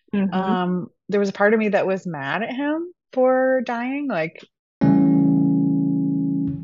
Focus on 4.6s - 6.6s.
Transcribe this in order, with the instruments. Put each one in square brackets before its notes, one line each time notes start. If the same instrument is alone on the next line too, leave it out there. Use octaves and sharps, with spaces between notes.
[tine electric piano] C#3 E3 G3 A3 C#4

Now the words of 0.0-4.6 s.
Mm-hmm. Um, there was a part of me that was mad at him for dying, like,